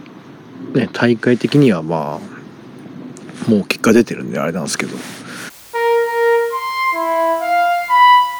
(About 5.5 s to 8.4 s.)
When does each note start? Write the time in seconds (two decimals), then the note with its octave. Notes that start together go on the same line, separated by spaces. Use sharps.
5.74 A#4
6.06 A#4
6.52 C6
6.94 E4
7.41 F5
7.89 B5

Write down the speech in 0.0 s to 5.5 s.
あね大会的にはまあもう結果出てるんであれなんですけど。